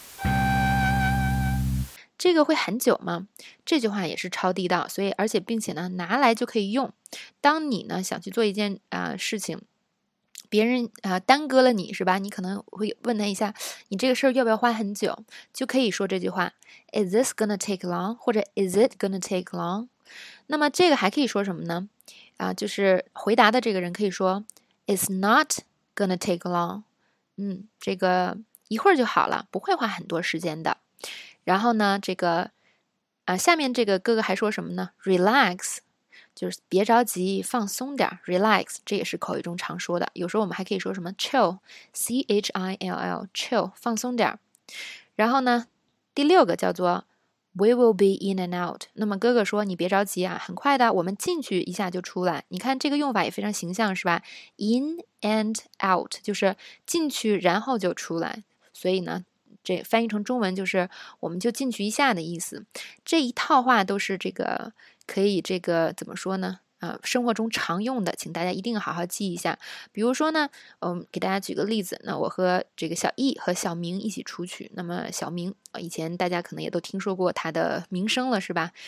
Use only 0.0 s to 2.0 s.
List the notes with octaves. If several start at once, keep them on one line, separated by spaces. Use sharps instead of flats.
C2 A#2 G5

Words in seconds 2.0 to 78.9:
这个会很久吗？这句话也是超地道，所以而且并且呢，拿来就可以用。当你呢想去做一件啊事情，别人啊耽搁了你是吧？你可能会问他一下：“你这个事儿要不要花很久？”就可以说这句话：“Is this gonna take long？” 或者 “Is it gonna take long？” 那么这个还可以说什么呢？啊，就是回答的这个人可以说 "It's not gonna take long"，嗯，这个一会儿就好了，不会花很多时间的。然后呢，这个 啊，下面这个哥哥还说什么呢？Relax，就是别着急，放松点儿。Relax，这也是口语中常说的。有时候我们还可以说什么 chill，c h i l l，chill，放松点儿。然后呢，第六个叫做 We will be in and out。那么哥哥说你别着急啊，很快的，我们进去一下就出来。你看这个用法也非常形象，是吧？In and out 就是 进去然后就出来。所以呢，这翻译成中文就是我们就进去一下的意思。这一套话都是这个可以这个怎么说呢？啊，生活中常用的，请大家一定好好记一下。比如说呢，嗯，给大家举个例子，那我和这个小易和小明一起出去。那么小明啊，以前大家可能也都听说过他的名声了，是吧？